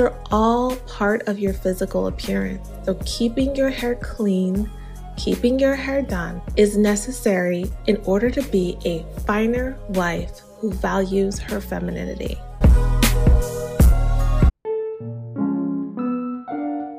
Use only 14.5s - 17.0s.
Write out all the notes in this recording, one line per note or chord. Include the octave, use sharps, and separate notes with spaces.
A4
A#2
F3 G#3 C#4
B3 E6
D4 A#4 F5 F#5